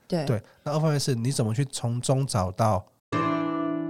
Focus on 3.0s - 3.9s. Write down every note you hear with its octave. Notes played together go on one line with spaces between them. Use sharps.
E3 D4 C5